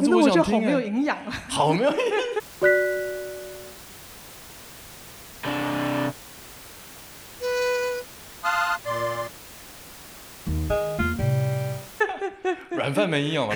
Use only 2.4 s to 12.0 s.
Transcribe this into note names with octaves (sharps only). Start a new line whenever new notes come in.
F#4 D5 F#6 B6
C3 D4
B4
F5 A5 C6 D#6 F6 F#6
A#2 D5 C6
D#2
D#3 G#3
E2 A#3 F4
A2 C3 G3